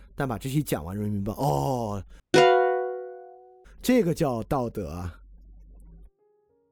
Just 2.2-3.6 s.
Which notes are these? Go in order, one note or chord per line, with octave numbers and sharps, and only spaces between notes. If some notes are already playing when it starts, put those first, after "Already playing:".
F#4 B4 F5